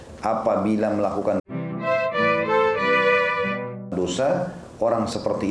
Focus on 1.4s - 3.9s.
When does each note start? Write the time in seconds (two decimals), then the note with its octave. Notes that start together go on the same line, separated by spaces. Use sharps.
1.49 C3 E3 G3
1.81 C5 E5
2.14 A2 E3 G3 B4 D5
2.46 A4 C5
2.78 C3 E3 G3 B4 D5
3.43 B2 G3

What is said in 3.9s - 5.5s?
dosa orang seperti